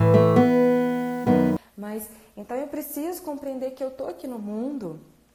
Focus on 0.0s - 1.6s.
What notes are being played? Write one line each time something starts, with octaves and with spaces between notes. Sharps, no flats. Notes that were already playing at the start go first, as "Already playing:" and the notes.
Already playing: A2 E3
A3
B3
F#2 D#3 B3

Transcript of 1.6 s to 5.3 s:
Mas, então eu preciso compreender que eu estou aqui no mundo